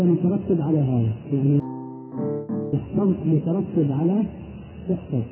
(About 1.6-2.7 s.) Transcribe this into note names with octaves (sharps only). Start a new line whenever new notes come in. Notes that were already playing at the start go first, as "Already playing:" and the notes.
Already playing: C3 E3
C3
A2 D3
A2 D3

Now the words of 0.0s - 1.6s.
مترتب على هذا. يعني